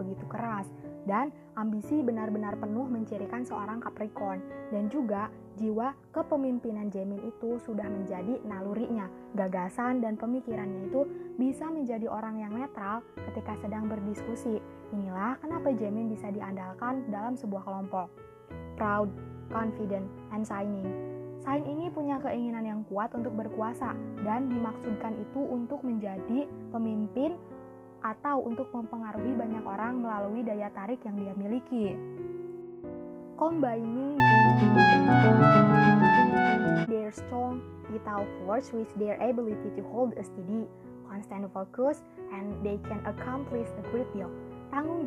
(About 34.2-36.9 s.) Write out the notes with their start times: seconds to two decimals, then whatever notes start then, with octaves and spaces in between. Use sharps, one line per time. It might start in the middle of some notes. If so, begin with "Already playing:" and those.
Already playing: B2 A5
34.30 A3
34.45 B2
34.61 G#3
34.76 F#3 G#5
34.92 C#4
35.08 B2 F#5
35.23 A3
35.39 D3 E5
35.55 G#3
35.70 D3 G#5
35.86 G#3
36.01 F#3 A5
36.17 B3
36.32 F#3 F#5
36.48 A3
36.64 E3